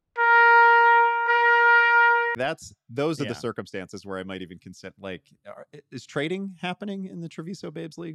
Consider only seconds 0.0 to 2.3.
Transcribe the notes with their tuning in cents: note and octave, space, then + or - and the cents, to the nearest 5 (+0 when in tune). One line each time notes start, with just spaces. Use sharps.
A#4 +10
A#4 +20